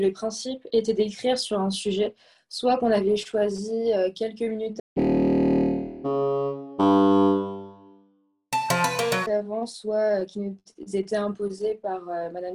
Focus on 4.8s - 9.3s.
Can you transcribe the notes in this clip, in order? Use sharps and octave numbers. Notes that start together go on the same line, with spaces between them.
D#1
C#3
G2
A5
F3
B4
A#3
F#3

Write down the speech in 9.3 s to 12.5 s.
avant, soit qui nous était imposé par Madame